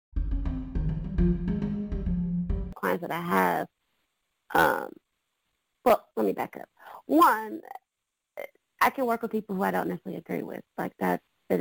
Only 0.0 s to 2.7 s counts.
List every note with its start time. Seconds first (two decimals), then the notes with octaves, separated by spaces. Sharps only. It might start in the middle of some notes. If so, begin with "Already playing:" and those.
0.16 D#4
0.31 C#4
0.45 C4
0.75 D#3
0.89 F3
1.04 G3
1.18 F3
1.48 G#3
1.62 G#3
1.92 G3
2.06 F3
2.49 G3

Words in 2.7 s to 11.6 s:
clients that I have, um, well, let me back up. One, I can work with people who I don't necessarily agree with. Like that, it